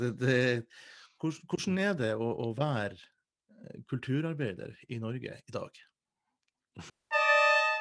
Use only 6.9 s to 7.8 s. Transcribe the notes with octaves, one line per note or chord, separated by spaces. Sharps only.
D5 D#5 A5